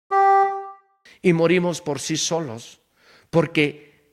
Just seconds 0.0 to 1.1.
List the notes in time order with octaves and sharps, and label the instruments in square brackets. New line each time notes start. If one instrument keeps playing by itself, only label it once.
[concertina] G4